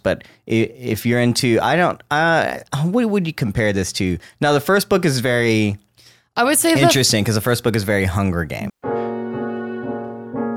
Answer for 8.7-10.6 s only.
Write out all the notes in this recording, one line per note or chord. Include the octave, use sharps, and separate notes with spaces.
A#2 A#3 C#4 F#4 G#4
A#2 A#3 C#4 G#4
A#2 A#3 C#4 G#4
A#2 A#3 C#4 G#4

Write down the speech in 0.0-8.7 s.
But if you're into, I don't. Uh, what would you compare this to? Now the first book is very I would say interesting because the first book is very Hunger Games.